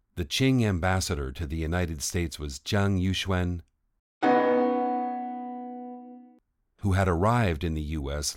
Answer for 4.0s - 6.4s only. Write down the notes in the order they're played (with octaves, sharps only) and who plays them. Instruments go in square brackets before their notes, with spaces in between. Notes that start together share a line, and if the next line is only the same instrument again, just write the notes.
[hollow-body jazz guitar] B3 C#4 D#4 F#5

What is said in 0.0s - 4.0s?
the Qing ambassador to the United States was Jiang Yuxuan,